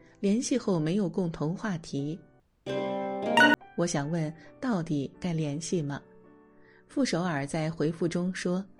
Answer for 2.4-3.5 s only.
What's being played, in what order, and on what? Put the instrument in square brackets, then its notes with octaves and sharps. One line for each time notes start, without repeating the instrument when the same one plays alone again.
[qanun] G3 C4 C5
G#3 A#3
[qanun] C#4 D4 B4 [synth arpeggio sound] A#5 F#6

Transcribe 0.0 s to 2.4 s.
联系后没有共同话题。